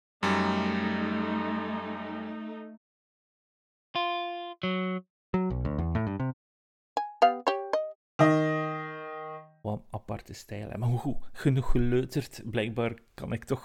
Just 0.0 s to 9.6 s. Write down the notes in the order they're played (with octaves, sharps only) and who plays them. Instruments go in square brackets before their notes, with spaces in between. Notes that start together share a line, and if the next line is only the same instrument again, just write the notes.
[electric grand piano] F#2 G3 [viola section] A3 D#4
[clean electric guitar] F4
F#3
[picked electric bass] F#3
B1
D2
E2
A2
G2
C3
[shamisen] G#5
B3 G4 F5
G4 C#5
D#5
[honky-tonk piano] D#3 D#5